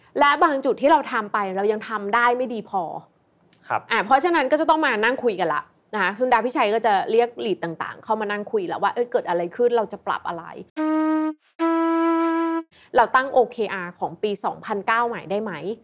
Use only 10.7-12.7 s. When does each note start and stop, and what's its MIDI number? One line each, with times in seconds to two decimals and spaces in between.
10.77 11.29 63
11.60 12.58 64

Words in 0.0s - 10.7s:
และบางจุดที่เราทำไปเรายังทำได้ไม่ดีพอครับ อ่าเพราะฉะนั้นก็จะต้องมานั่งคุยกันละนะคะสุนดาพิชัยก็จะเรียกลีดต่างๆ เข้ามานั่งคุยแล้วว่าเอ้ยเกิดอะไรขึ้นเราจะปรับอะไร